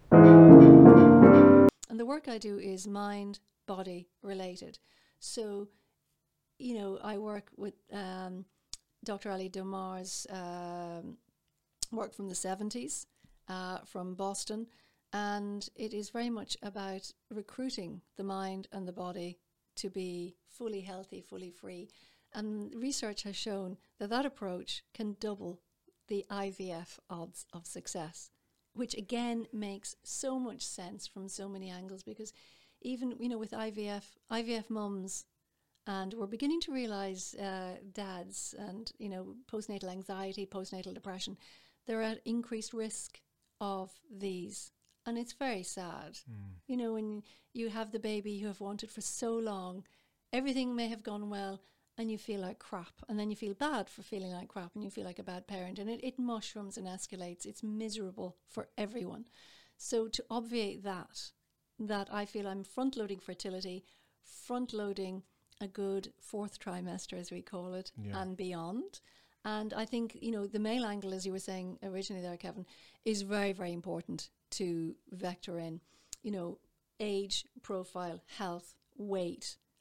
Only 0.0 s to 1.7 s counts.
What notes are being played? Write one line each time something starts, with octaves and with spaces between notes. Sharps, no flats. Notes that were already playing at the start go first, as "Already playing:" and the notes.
G#2 E3 G#3
F2 C#3 F3 A#3 E4
G2 F3 A#3 F4
G2 G3 C4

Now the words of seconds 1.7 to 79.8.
And the work I do is mind, body related. So, you know, I work with um, Dr. Ali Domar's um, work from the 70s uh, from Boston. And it is very much about recruiting the mind and the body to be fully healthy, fully free. And research has shown that that approach can double the IVF odds of success, which again makes so much sense from so many angles because even, you know, with IVF, IVF mums and we're beginning to realize uh, dads and you know postnatal anxiety postnatal depression they're at increased risk of these and it's very sad. Mm. You know when you have the baby you have wanted for so long everything may have gone well and you feel like crap. And then you feel bad for feeling like crap and you feel like a bad parent. And it, it mushrooms and escalates. It's miserable for everyone. So to obviate that that i feel i'm front loading fertility front loading a good fourth trimester, as we call it, Yeah. and beyond. And I think, you know, the male angle, as you were saying originally there, Kevin, is very, very important to vector in. You know, age, profile, health, weight,